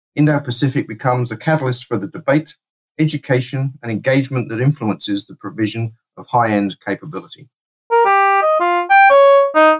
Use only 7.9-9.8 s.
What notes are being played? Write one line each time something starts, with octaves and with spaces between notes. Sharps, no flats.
A#4
G4
D#5
F4
G5
C#5
D#4